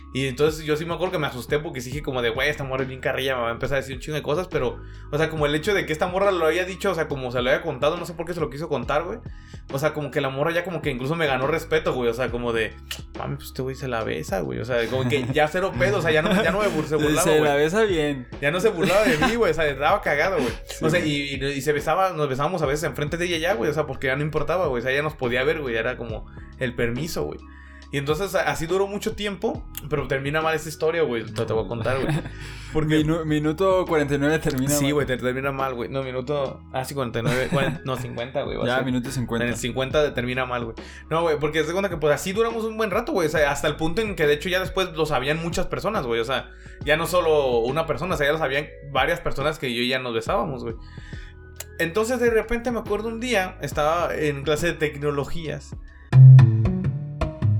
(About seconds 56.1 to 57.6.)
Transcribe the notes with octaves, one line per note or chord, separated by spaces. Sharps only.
C3
A2
F#3
D3
D#4
G#2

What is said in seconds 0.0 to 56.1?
Y entonces yo sí me acuerdo que me asusté porque dije como de, güey, esta morra es bien carrilla, me va a empezar a decir un chingo de cosas, pero, o sea, como el hecho de que esta morra lo haya dicho, o sea, como se lo haya contado, no sé por qué se lo quiso contar, güey. O sea, como que la morra ya como que incluso me ganó respeto, güey, o sea, como de, mami, pues este güey se la besa, güey, o sea, como que ya cero pedo, o sea, ya no, ya no me bur- se burlaba, Se la besa bien. Ya no se burlaba de mí, güey, o sea, estaba cagado, güey. O sea, y, y- y se besaba, nos besábamos a veces enfrente de ella ya, güey, o sea, porque ya no importaba, güey, o sea, ella nos podía ver, güey, era como el permiso, güey. Y entonces así duró mucho tiempo, pero termina mal esta historia, güey, te, te voy a contar, güey. Porque... Minu- minuto 49 termina. Sí, mal. güey, te termina mal, güey. No, minuto... Ah, sí, 49, 40, no, 50, güey. Ya, minuto En 50. el 50 termina mal, güey. No, güey, porque se cuenta que pues así duramos un buen rato, güey. O sea, hasta el punto en que de hecho ya después lo sabían muchas personas, güey. O sea, ya no solo una persona, o sea, ya lo sabían varias personas que yo y ya nos besábamos, güey. Entonces de repente me acuerdo un día, estaba en clase de tecnologías